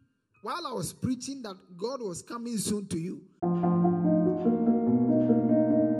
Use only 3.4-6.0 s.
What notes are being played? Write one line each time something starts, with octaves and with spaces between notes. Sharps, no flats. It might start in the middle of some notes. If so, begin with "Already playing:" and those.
F3
F3
F3
D#4
F#4
A#3
A#3
B2
D#4
A#3
D#4
D#4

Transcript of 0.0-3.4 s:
while I was preaching that God was coming soon to you,